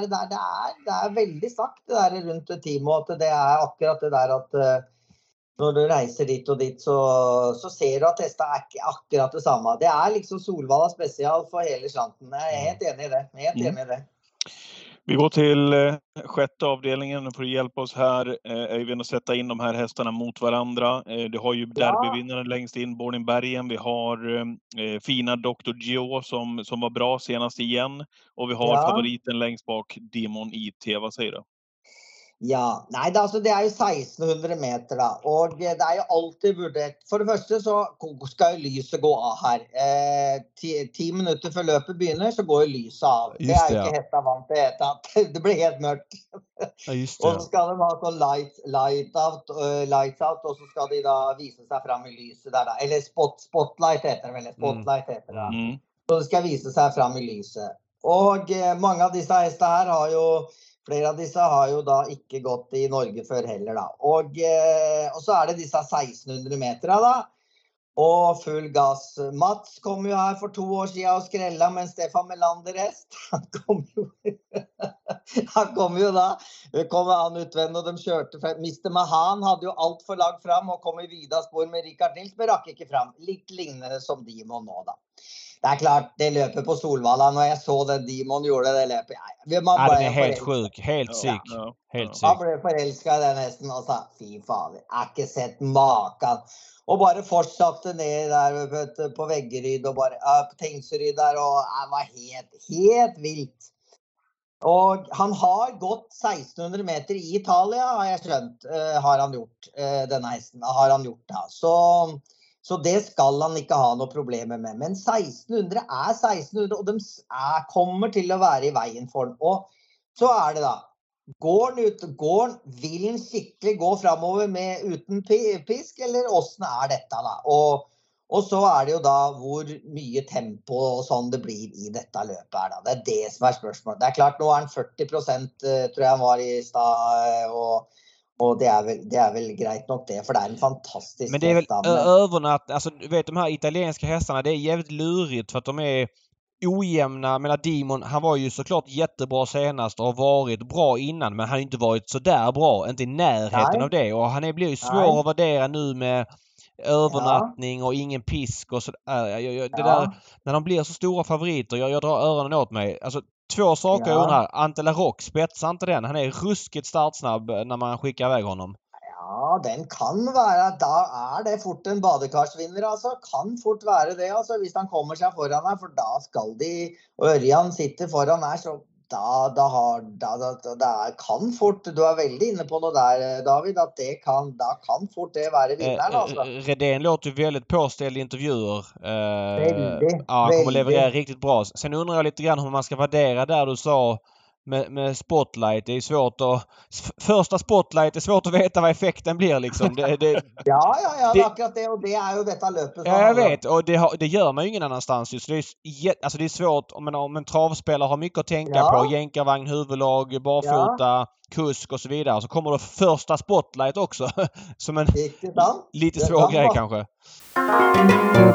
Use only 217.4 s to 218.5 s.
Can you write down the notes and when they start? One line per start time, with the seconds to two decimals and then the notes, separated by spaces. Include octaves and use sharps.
217.56 C4 F4
217.68 G#3 A#3
217.79 F#4 F5 C6
217.94 G3 F4
218.09 G#3 F4 B4 F5
218.34 A#2 F#3 D5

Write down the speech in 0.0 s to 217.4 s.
Det, der, det, er, det er veldig sagt det der rundt teamet, at det er akkurat det der at eh, når du reiser dit og dit, så, så ser du at hesta er ikke akkurat det samme. Det er liksom Solvalla spesial for hele slanten. Jeg er helt enig i det. Helt Mm. enig i det. Vi går till eh, sjätte avdelningen. Nu får du hjälpa oss här, eh, Öyvind, att sätta in de här hästarna mot varandra. Eh, du har ju derbyvinnaren längst in, Born Bergen. Vi har eh, fina Dr. Gio som, som var bra senast igen. Och vi har Ja. favoriten längst bak, Demon IT. Vad säger du? Ja. Nei, det, altså, det er jo 1600 meter, da. Og eh, det er jo alltid vurdert For det første så skal jo lyset gå av her. Eh, ti, ti minutter før løpet begynner, så går jo lyset av. Det Just er jo det, ikke hesta vant til i det. Det blir helt mørkt. ja just Og så skal de ha sånn light, light out, øh, lights out, og så skal de da vise seg fram i lyset der, da. Eller spot, spotlight heter det vel. Spotlight heter det. da. Mm. Så det skal vise seg fram i lyset. Og eh, mange av disse hestene her har jo Flere av disse har jo da ikke gått i Norge før heller, da. Og, eh, og så er det disse 1600 meterne, da. Og full gass. Mats kom jo her for to år siden og skrella med en Stefan Melander hest. Han kom jo Han kom jo da. Kom han utvendig, og de kjørte frem. Mr. Mahan hadde jo altfor langt fram og kom i vida spor med Richard Nils, men rakk ikke fram. Litt lignende som må nå, da det är klart, det löpet på Solvalla, när jag såg det Dimon gjorde det löpet. ja, Man Ja, den är helt förälskad. sjuk. Helt psyk. Ja. Helt Man blev förälskad i den hästen och sa fy fan, jag har inte sett makan. Och bara fortsatte ner där på Veggeryd och bara ja, på Tingsryd där och det var helt, helt vilt. Och han har gått 1600 meter i Italien har jag skönt, eh, har han gjort, eh, denna hästen. Har han gjort da. Så, så det skal han ikke ha noe problemer med. Men 1600 er 1600 og de er, kommer til å være i veien for den. Og så er det da Går han ut, går han, vil han skikkelig gå framover med utan pisk eller åssen er dette? da? Og, og, så er det jo da hvor mye tempo og sånn det blir i dette løpet her, da. Det er det som er spørsmålet. Det er klart nå er han 40 eh, tror jeg han var i stad eh, och, och det är väl, det är väl grejt nog det för det är en fantastisk Men det är väl övernatt... Alltså du vet de här italienska hästarna, det är jävligt lurigt för att de är ojämna. Jag menar Dimon, han var ju såklart jättebra senast och har varit bra innan men han har inte varit sådär bra. Inte i närheten Nej. av det. Och han är, blir ju svår Nej. att värdera nu med övernattning och ingen pisk och sådär. Jag, det Ja. där, när de blir så stora favoriter, jag, jag drar öronen åt mig. Alltså två saker jag Ja. undrar. Antela Rock, spetsar inte den? Han är ruskigt startsnabb när man skickar iväg honom. Ja, den kan vara, då är det fort en badekarsvinnare alltså. Kan fort vara det alltså, om han kommer sig föran här, för då ska de, och Örjan sitter föran här, så då, då har, det är- kan fort, du är väldigt inne på något där eh, David, att det kan, då kan fort det vara vinnaren Eh, alltså. eh, Redén låter ju väldigt påställd i intervjuer. Eh, Väldigt, ja, han kommer leverera riktigt bra. Sen undrar jag lite grann hur man ska värdera där du sa med, med spotlight. Det är svårt att... Första spotlight, det är svårt att veta vad effekten blir liksom. Det, det, Ja, ja, ja, det akkurat det, och det är ju detta löpet ja, jag vet. Och det, har, det gör man ju ingen annanstans just. Det är, alltså det är svårt om en, om en travspelare har mycket att tänka Ja. på. Jänkarvagn, huvudlag, barfota, kusk och så vidare. Så kommer då första spotlight också. Som en lite svår grej kanske.